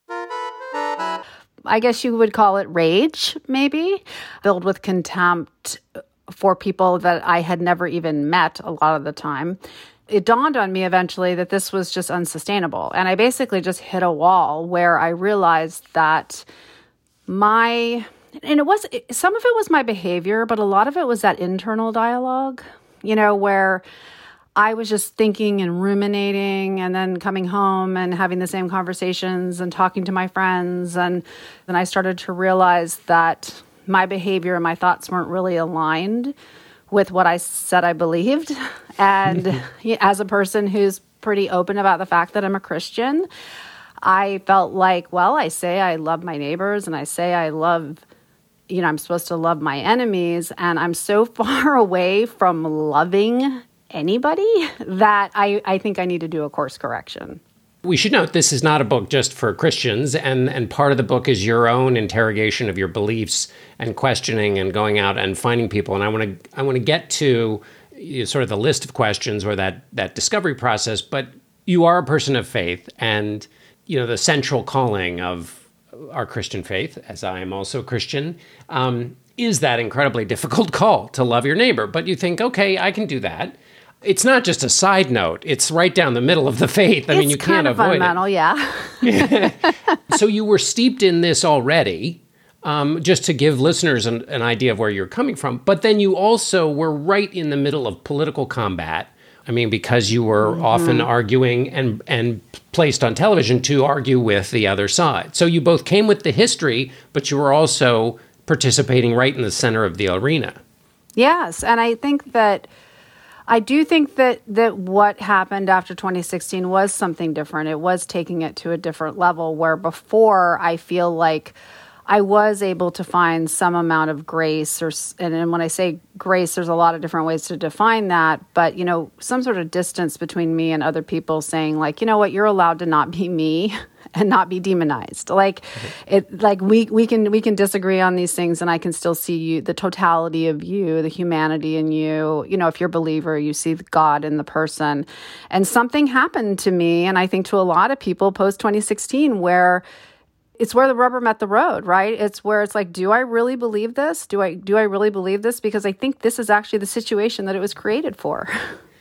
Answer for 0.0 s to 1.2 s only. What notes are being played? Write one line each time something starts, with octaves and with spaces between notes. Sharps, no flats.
F4 A#4
A4 B4 B5
C5
D4 A4 B4 A#5
F#3 E4 G#5 B5 E6 F#6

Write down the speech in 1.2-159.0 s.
I guess you would call it rage, maybe, filled with contempt for people that I had never even met a lot of the time it dawned on me eventually that this was just unsustainable. And I basically just hit a wall where I realized that my, and it was, some of it was my behavior, but a lot of it was that internal dialogue, you know, where I was just thinking and ruminating and then coming home and having the same conversations and talking to my friends. And then I started to realize that my behavior and my thoughts weren't really aligned with what I said I believed. And as a person who's pretty open about the fact that I'm a Christian, I felt like, well, I say I love my neighbors and I say I love, you know, I'm supposed to love my enemies. And I'm so far away from loving anybody that I, I think I need to do a course correction. We should note this is not a book just for Christians, and, and part of the book is your own interrogation of your beliefs and questioning and going out and finding people. And I want to I want to get to you know, sort of the list of questions or that that discovery process. But you are a person of faith, and you know the central calling of our Christian faith, as I am also a Christian, um, is that incredibly difficult call to love your neighbor. But you think, okay, I can do that it's not just a side note; it's right down the middle of the faith. I it's mean, you can't avoid fundamental, it. yeah. so you were steeped in this already. Um, just to give listeners an, an idea of where you're coming from, but then you also were right in the middle of political combat. I mean, because you were mm-hmm. often arguing and and placed on television to argue with the other side. So you both came with the history, but you were also participating right in the center of the arena. Yes, and I think that I do think that that what happened after 2016 was something different. It was taking it to a different level where before I feel like I was able to find some amount of grace or and, and when I say grace there's a lot of different ways to define that, but you know, some sort of distance between me and other people saying like, you know what, you're allowed to not be me and not be demonized. Like mm-hmm. it like we we can we can disagree on these things and I can still see you the totality of you, the humanity in you. You know, if you're a believer, you see God in the person. And something happened to me and I think to a lot of people post 2016 where it's where the rubber met the road, right? It's where it's like, do I really believe this? Do I do I really believe this? Because I think this is actually the situation that it was created for.